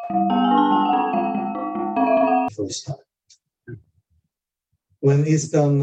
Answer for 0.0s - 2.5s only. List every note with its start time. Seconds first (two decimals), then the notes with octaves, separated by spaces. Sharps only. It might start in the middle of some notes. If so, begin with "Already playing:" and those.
Already playing: F5
0.10 G3
0.30 B3 G5
0.44 G#5
0.51 D4
0.58 A5
0.71 G#3 G5
0.85 F#5
0.93 C4
1.13 G#3 F5
1.35 G#3
1.55 D#4
1.75 G#3
1.96 C4 F5
2.07 E5
2.17 C4 F5
2.27 F#5